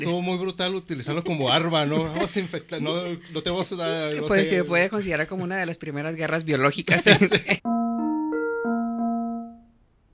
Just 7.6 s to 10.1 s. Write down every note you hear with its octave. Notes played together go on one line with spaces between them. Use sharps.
A#3
D#4
A#4
A#3
A#3